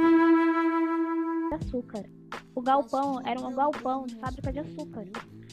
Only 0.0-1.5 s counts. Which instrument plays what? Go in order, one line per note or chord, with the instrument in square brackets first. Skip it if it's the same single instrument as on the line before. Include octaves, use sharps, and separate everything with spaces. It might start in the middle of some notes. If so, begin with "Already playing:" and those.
Already playing: [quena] E4